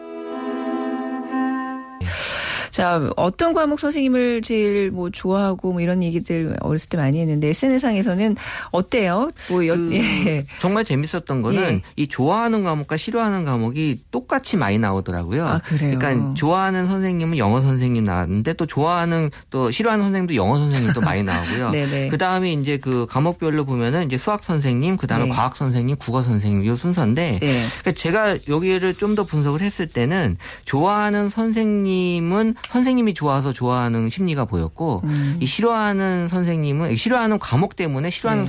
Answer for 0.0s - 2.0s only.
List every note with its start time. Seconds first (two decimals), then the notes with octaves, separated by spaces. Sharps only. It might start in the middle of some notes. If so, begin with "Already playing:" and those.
Already playing: B3 E4 G#4
0.29 C4
1.26 C4